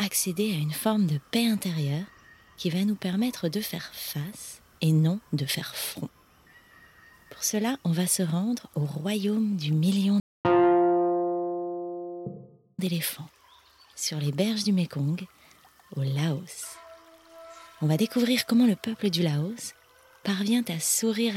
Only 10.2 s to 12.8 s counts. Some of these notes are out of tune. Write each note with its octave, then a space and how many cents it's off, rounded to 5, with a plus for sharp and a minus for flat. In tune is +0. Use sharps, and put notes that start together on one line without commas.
F3 +0 A#5 +0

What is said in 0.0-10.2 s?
accéder à une forme de paix intérieure qui va nous permettre de faire face et non de faire front. Pour cela, on va se rendre au royaume du million